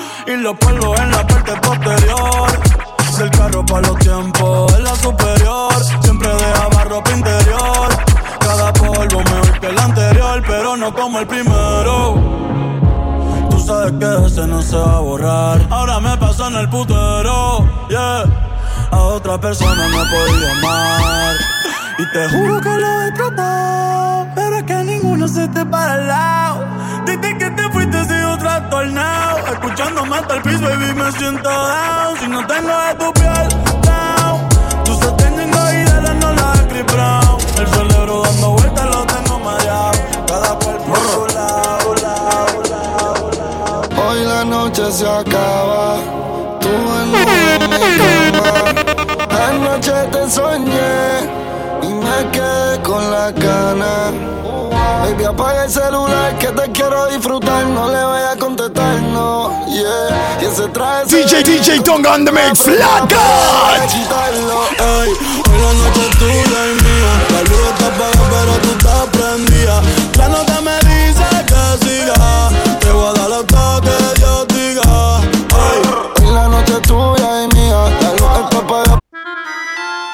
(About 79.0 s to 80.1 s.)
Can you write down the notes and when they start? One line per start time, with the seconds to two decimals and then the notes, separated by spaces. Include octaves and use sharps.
79.14 E4
79.25 F4
79.35 E4
79.45 D#4 B5
79.56 E4
79.66 E4
79.76 F4 A5